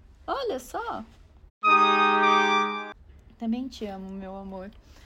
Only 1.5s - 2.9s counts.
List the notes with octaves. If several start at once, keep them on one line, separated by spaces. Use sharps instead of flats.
G#3 D#4 G4 D#6
D6